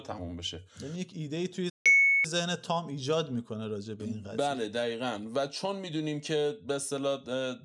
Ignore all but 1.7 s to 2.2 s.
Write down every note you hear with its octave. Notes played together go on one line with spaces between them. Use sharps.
C#7